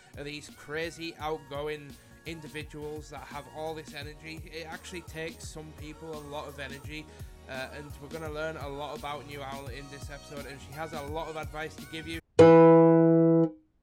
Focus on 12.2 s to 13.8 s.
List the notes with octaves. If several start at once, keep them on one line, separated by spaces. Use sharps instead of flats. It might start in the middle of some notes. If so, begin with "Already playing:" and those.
E3 B4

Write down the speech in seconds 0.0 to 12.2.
are these crazy, outgoing individuals that have all this energy. It actually takes some people a lot of energy. Uh, and we're going to learn a lot about New Owl in this episode, and she has a lot of advice to give you.